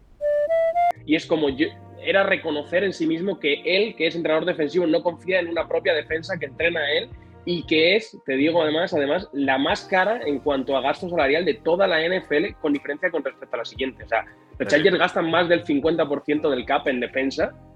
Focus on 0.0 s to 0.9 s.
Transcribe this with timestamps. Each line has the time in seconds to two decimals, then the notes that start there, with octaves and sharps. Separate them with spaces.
0.22 D5
0.49 E5
0.74 F5